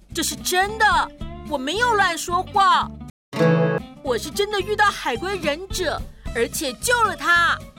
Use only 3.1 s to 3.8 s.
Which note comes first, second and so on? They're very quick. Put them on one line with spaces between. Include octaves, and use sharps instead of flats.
C#3 A3 E3 C#4